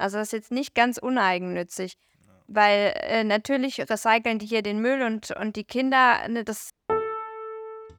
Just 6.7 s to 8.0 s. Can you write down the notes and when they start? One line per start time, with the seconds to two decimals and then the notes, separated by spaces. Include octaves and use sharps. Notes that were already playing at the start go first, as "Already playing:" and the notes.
6.90 A4